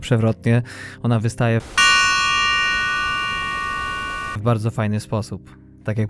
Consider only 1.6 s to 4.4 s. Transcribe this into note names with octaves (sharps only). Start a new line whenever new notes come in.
C#6 D6 F#6 A#6 D7 F7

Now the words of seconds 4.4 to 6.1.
w bardzo fajny sposób. Tak jak